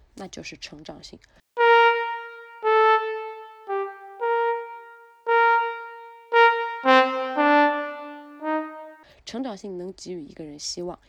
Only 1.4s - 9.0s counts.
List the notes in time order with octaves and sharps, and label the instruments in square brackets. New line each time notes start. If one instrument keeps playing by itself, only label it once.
[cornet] A#4
A4
G4
A#4
A#4
A#4
C4
D4
D#4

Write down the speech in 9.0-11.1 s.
成长性能给予一个人希望。